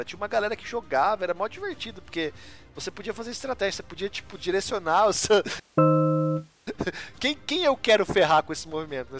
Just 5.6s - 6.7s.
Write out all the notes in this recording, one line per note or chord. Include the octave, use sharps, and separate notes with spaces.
D#3 D#4 C5 E6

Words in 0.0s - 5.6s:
Tinha uma galera que jogava, era mó divertido, porque você podia fazer estratégia, você podia, tipo, direcionar